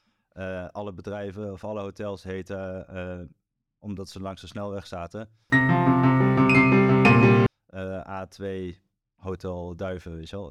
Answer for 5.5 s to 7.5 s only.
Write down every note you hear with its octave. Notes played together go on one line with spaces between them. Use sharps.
C3 A#6
F3
C3
C3
G3
C3
D#7
C3 C7
G3
C3
A#2 D#7
G3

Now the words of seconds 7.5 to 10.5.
eh, A2 Hotel Duiven, weet je wel.